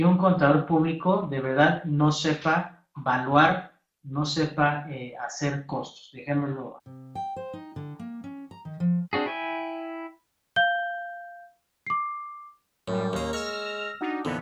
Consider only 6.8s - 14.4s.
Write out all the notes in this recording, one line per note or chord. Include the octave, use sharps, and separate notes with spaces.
C3
G5
C5
D#4
D3
A#3
C#4
A#5
D#3
F3
C4 D4 F#4 G#4
E4 G5 G#5
F5 G6 G7
D6 C7
F#2 A2 G3 C#4
D#2 A#3 A#5
G#3 C#5 E6 F6 A#6
D4 D#4 F#4
F2 A#2 D3 E3 B3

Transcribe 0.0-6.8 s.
un contador público de verdad no sepa evaluar, no sepa eh, hacer costos. Dejémoslo